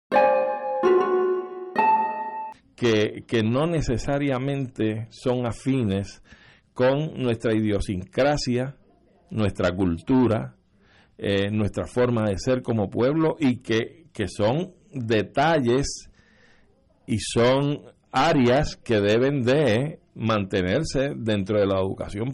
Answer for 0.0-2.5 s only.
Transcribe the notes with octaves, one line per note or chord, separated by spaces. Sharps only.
C5 D5 G#5
F4 F#4 B4
F#4
D#5 A5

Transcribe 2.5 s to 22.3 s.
que, que no necesariamente son afines con nuestra idiosincrasia, nuestra cultura, eh, nuestra forma de ser como pueblo y que, que son detalles y son áreas que deben de mantenerse dentro de la educación